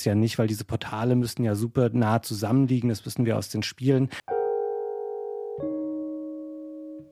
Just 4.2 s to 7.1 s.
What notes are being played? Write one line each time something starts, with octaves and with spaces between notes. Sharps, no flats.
G#4 A#4 C5 F#5 G5
D#4 C#5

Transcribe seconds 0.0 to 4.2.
ja nicht, weil diese Portale müssen ja super nah zusammenliegen, das wissen wir aus den Spielen.